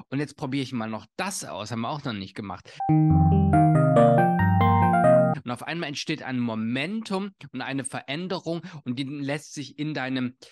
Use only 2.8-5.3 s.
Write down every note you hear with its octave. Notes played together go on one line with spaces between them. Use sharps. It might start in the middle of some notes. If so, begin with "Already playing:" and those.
Already playing: G5
D#3
F2
G3
D#3 F5
C3 D#5
A#3 D5
F3 G5
G2 A#5
A#3 C6
F3 G5
F5
C3 D#5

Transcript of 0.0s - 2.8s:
Und jetzt probiere ich mal noch das aus, haben wir auch noch nicht gemacht.